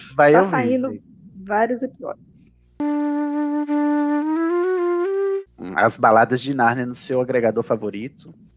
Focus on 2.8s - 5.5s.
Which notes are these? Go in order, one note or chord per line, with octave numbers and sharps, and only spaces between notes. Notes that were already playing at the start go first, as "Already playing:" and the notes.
Already playing: D4
D4
D#4
E4
F4
F#4
F4
G4